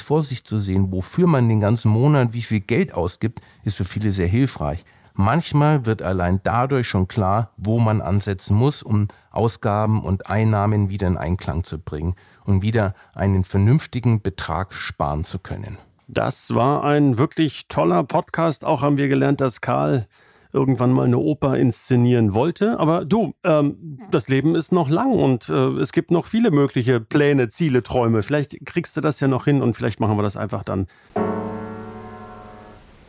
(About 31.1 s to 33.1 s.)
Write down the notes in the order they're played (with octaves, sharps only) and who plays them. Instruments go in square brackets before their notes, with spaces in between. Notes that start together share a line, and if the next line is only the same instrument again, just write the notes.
[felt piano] G#2 F#3 A3 F#4